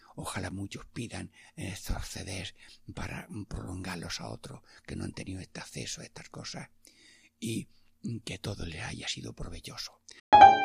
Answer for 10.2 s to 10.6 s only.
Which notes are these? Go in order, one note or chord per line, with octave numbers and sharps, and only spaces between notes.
G#5
G5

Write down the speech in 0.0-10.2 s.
Ojalá muchos pidan estos CDs para prolongarlos a otros que no han tenido este acceso a estas cosas y que todo les haya sido provechoso.